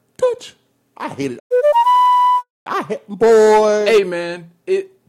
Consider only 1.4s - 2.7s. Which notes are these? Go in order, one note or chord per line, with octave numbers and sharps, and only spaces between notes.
B4
D5
A#5
B5